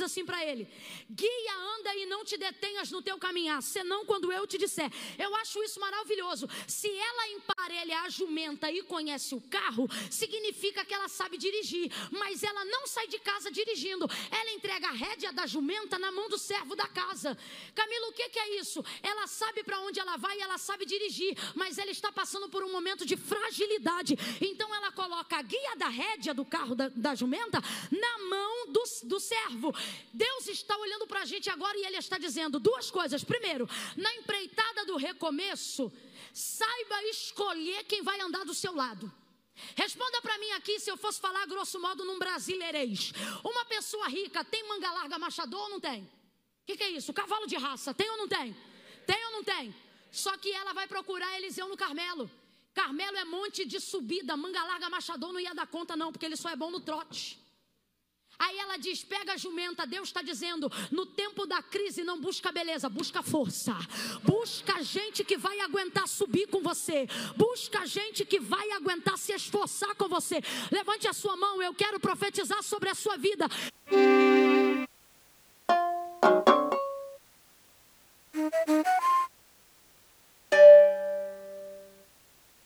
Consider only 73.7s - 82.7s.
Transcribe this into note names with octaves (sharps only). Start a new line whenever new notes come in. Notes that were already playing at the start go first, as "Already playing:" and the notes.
C4 D4 G4
F4
D#3 F#3 G#3
D3 C4 C#5
C#5
D#4
E5
D#4
F#5
C6
G3 D5 G#5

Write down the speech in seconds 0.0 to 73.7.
assim para ele: Guia, anda e não te detenhas no teu caminhar, senão quando eu te disser. Eu acho isso maravilhoso. Se ela emparelha a jumenta e conhece o carro, significa que ela sabe dirigir, mas ela não sai de casa dirigindo. Ela entrega a rédea da jumenta na mão do servo da casa. Camilo, o que, que é isso? Ela sabe para onde ela vai, ela sabe dirigir, mas ela está passando por um momento de fragilidade. Então ela coloca a guia da rédea do carro da, da jumenta jumenta na mão do, do servo. Deus está olhando para a gente agora e Ele está dizendo duas coisas. Primeiro, na empreitada do recomeço, saiba escolher quem vai andar do seu lado. Responda para mim aqui se eu fosse falar grosso modo num brasileirês. Uma pessoa rica tem manga larga machador ou não tem? O que, que, é isso? Cavalo de raça, tem ou não tem? Tem ou não tem? Só que ela vai procurar Eliseu no Carmelo. Carmelo é monte de subida, manga larga, machador não ia dar conta, não, porque ele só é bom no trote. Aí ela diz: pega a jumenta. Deus está dizendo: no tempo da crise, não busca beleza, busca força. Busca gente que vai aguentar subir com você. Busca gente que vai aguentar se esforçar com você. Levante a sua mão, eu quero profetizar sobre a sua vida.